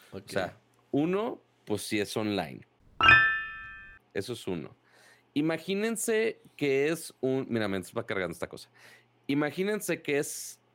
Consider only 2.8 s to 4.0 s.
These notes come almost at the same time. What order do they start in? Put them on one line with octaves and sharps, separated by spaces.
E6 F7 G6 D#7 A6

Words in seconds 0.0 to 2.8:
O sea, uno, pues sí es online.